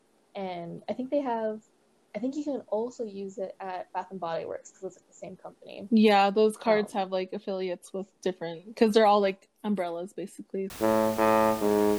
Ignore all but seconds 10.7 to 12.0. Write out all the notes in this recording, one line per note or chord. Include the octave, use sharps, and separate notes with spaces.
A2
A2
G#2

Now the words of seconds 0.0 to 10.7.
And I think they have I think you can also use it at Bath and Body Works because it's like the same company. Yeah, those cards um, have like affiliates with different because they're all like umbrellas basically.